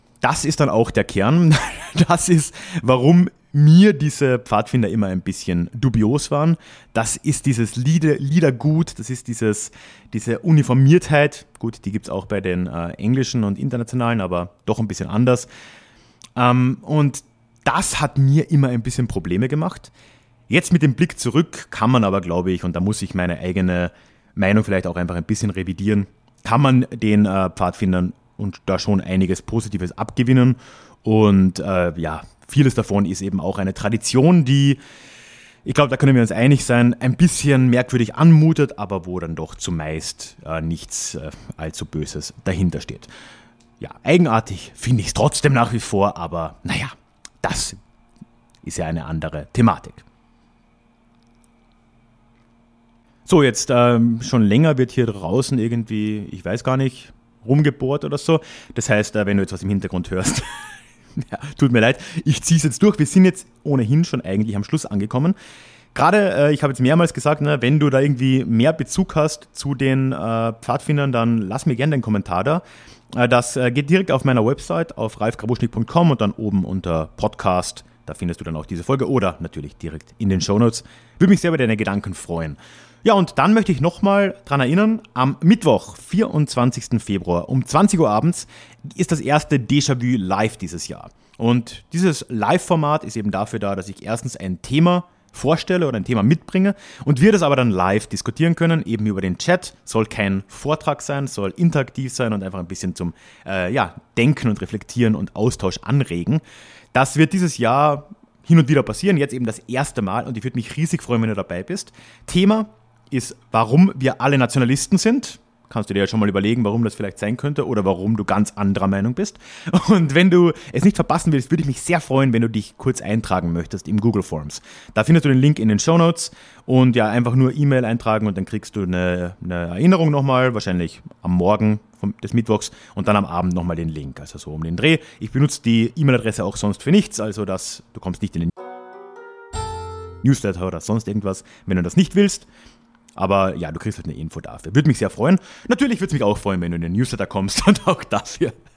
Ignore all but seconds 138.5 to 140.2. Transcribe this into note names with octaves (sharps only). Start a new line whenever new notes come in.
F#3 B3 F#5
G4
A#4
F2 A4 F5 G5 A#5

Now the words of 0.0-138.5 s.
das ist dann auch der Kern. Das ist, warum mir diese Pfadfinder immer ein bisschen dubios waren. Das ist dieses Lieder, Liedergut, das ist dieses, diese Uniformiertheit. Gut, die gibt es auch bei den äh, englischen und internationalen, aber doch ein bisschen anders. Ähm, und das hat mir immer ein bisschen Probleme gemacht. Jetzt mit dem Blick zurück kann man aber, glaube ich, und da muss ich meine eigene Meinung vielleicht auch einfach ein bisschen revidieren, kann man den äh, Pfadfindern und da schon einiges Positives abgewinnen. Und äh, ja, vieles davon ist eben auch eine Tradition, die, ich glaube, da können wir uns einig sein, ein bisschen merkwürdig anmutet, aber wo dann doch zumeist äh, nichts äh, allzu Böses dahinter steht. Ja, eigenartig finde ich es trotzdem nach wie vor, aber naja, das ist ja eine andere Thematik. So, jetzt ähm, schon länger wird hier draußen irgendwie, ich weiß gar nicht, rumgebohrt oder so. Das heißt, äh, wenn du jetzt was im Hintergrund hörst, ja, tut mir leid, ich ziehe es jetzt durch. Wir sind jetzt ohnehin schon eigentlich am Schluss angekommen. Gerade, äh, ich habe jetzt mehrmals gesagt, ne, wenn du da irgendwie mehr Bezug hast zu den äh, Pfadfindern, dann lass mir gerne einen Kommentar da. Äh, das äh, geht direkt auf meiner Website auf ralfgrabuschnik.com und dann oben unter Podcast Da findest du dann auch diese Folge oder natürlich direkt in den Shownotes. Würde mich sehr über deine Gedanken freuen. Ja, und dann möchte ich nochmal daran erinnern, am Mittwoch, 24. Februar um 20 Uhr abends ist das erste Déjà-vu live dieses Jahr. Und dieses Live-Format ist eben dafür da, dass ich erstens ein Thema vorstelle oder ein Thema mitbringe und wir das aber dann live diskutieren können, eben über den Chat. Soll kein Vortrag sein, soll interaktiv sein und einfach ein bisschen zum äh, ja, Denken und Reflektieren und Austausch anregen. Das wird dieses Jahr hin und wieder passieren, jetzt eben das erste Mal und ich würde mich riesig freuen, wenn du dabei bist. Thema ist, warum wir alle Nationalisten sind kannst du dir ja schon mal überlegen, warum das vielleicht sein könnte oder warum du ganz anderer Meinung bist. Und wenn du es nicht verpassen willst, würde ich mich sehr freuen, wenn du dich kurz eintragen möchtest im Google Forms. Da findest du den Link in den Show Notes und ja, einfach nur E-Mail eintragen und dann kriegst du eine, eine Erinnerung nochmal, wahrscheinlich am Morgen des Mittwochs und dann am Abend nochmal den Link, also so um den Dreh. Ich benutze die E-Mail-Adresse auch sonst für nichts, also dass du kommst nicht in den